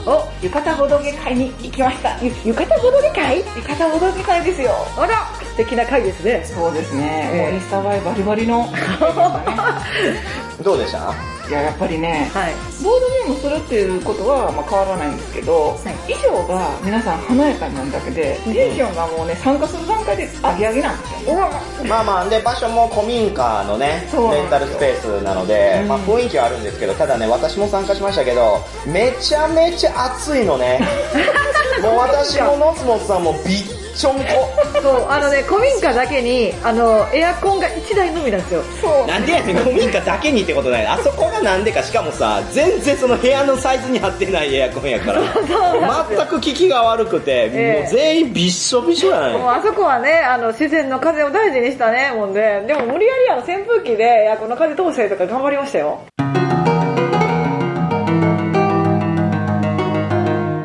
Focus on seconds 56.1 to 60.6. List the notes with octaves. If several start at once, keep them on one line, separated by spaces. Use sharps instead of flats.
C#3
F3 F#4
E2
E2 A#4
C#3
F3 B4
E2 G#4
A4
E2 A#4
C#3
F3
E2
G#2 A#4
E3
G#2 A4
E3
G#2 G4
E3
G#2
E3
G#2
D#3
G#2
D#3
G#2 F#4
D#3
G#2 F4
D#3